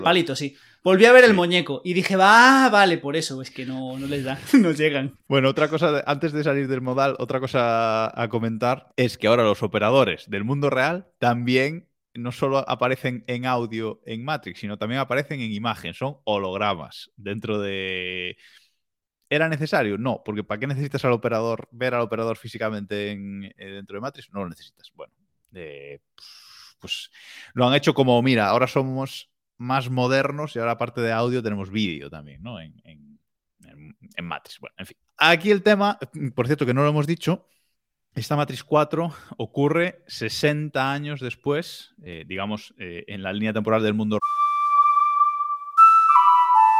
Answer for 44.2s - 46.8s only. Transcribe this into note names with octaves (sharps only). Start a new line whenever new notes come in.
D6
E6
D6
B5
A5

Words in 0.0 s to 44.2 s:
palito, sí. Volví a ver el muñeco y dije, va, vale, por eso, es que no, no les da, no llegan. Bueno, otra cosa, antes de salir del modal, otra cosa a comentar es que ahora los operadores del mundo real también no solo aparecen en audio en Matrix, sino también aparecen en imagen, son hologramas dentro de... ¿Era necesario? No, porque ¿para qué necesitas al operador, ver al operador físicamente en- eh, dentro de Matrix? No lo necesitas. Bueno, eh, pues lo han hecho como, mira, ahora somos más modernos y ahora aparte de audio tenemos vídeo también, ¿no? En, en- en- Matrix. Bueno, en fin. Aquí el tema, por cierto, que no lo hemos dicho, esta Matrix 4 ocurre 60 años después, eh, digamos, en la línea temporal del mundo